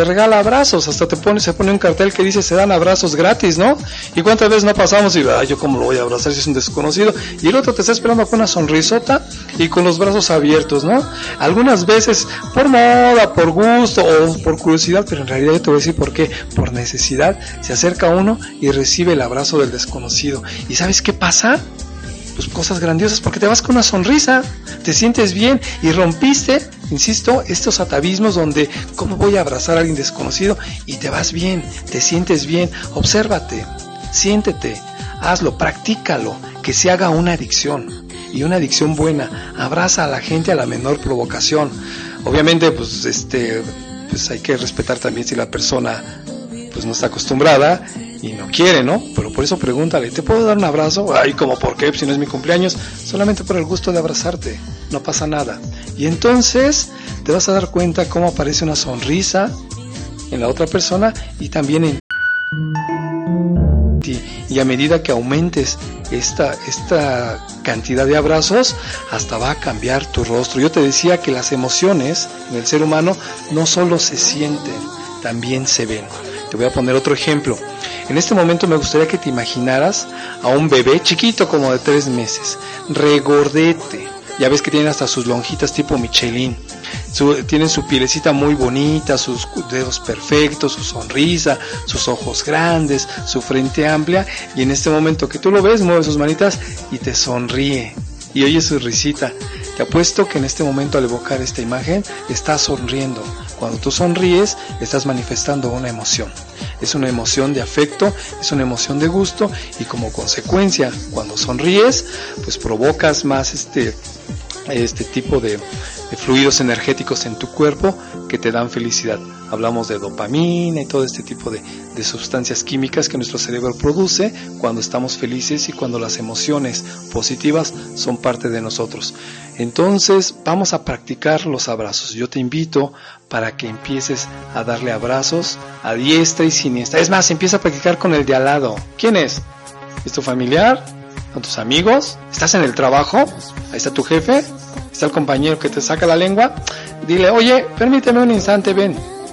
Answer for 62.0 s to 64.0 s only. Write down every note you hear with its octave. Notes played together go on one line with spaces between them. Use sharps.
F#6
D#3
A5
E4
F3
D2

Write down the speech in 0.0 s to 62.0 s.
regala abrazos, hasta te pone, se pone un cartel que dice se dan abrazos gratis, ¿no? ¿Y cuántas veces no pasamos y, yo cómo lo voy a abrazar si es un desconocido? Y el otro te está esperando con una sonrisota y con los brazos abiertos, ¿no? Algunas veces por moda, por gusto o por curiosidad, pero en realidad yo te voy a decir por qué, por necesidad, se acerca uno y recibe el abrazo del desconocido. ¿Y sabes qué pasa? pues cosas grandiosas porque te vas con una sonrisa, te sientes bien y rompiste, insisto, estos atavismos donde cómo voy a abrazar a alguien desconocido y te vas bien, te sientes bien, obsérvate, siéntete, hazlo, practícalo, que se haga una adicción y una adicción buena, abraza a la gente a la menor provocación. Obviamente, pues este pues hay que respetar también si la persona pues no está acostumbrada y no quiere, ¿no? Pero por eso pregúntale, ¿te puedo dar un abrazo? Ay, como por qué? Si no es mi cumpleaños, solamente por el gusto de abrazarte, no pasa nada. Y entonces te vas a dar cuenta cómo aparece una sonrisa en la otra persona y también en